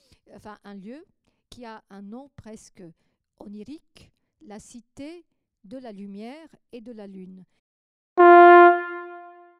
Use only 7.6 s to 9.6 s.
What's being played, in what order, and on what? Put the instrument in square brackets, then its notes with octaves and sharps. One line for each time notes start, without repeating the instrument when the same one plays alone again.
[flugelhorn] F4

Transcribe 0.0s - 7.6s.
enfin un lieu qui a un nom presque onirique, la cité de la lumière et de la lune.